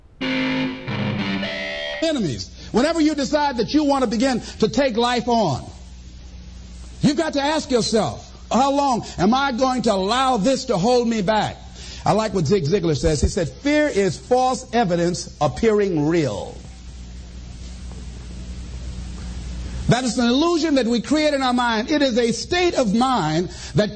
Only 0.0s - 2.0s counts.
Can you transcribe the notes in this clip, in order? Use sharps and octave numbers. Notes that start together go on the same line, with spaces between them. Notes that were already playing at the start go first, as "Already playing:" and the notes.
C4 F#4
C2 G#2
G3 D4
D5 E5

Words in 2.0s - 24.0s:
enemies whenever you decide that you want to begin to take life on. You've got to ask yourself, how long am I going to allow this to hold me back? I like what Zig Ziglar says. He said, fear is false evidence appearing real. That is an illusion that we create in our mind. It is a state of mind that